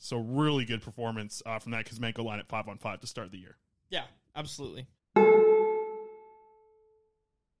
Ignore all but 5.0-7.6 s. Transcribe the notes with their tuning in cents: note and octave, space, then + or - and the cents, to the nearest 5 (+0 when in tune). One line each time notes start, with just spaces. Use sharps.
A4 -15